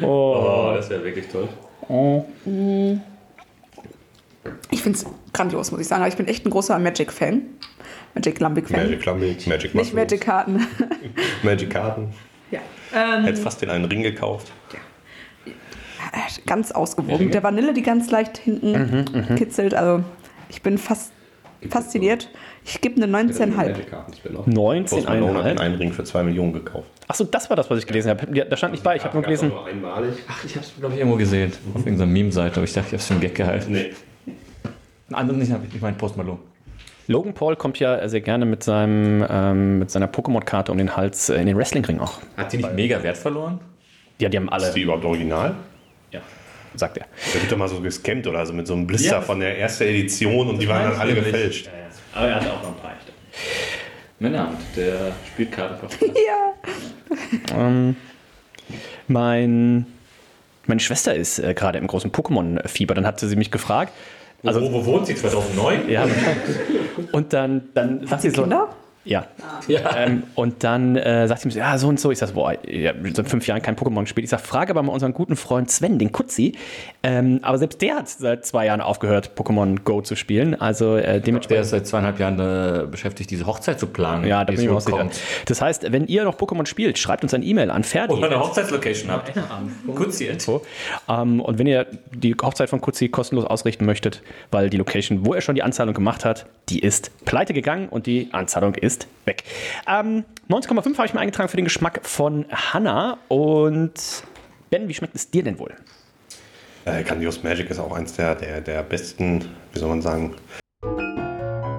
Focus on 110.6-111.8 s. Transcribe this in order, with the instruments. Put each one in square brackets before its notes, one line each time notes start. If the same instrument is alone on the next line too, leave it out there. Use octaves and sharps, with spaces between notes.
[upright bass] G1 G#2 [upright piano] B3 [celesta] D#4 E4 A4
[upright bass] G3 [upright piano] F4 F6 D#7
[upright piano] D2 F4 [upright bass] C3 F3
[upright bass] B1 A#2 [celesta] C#5
[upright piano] C#2 B5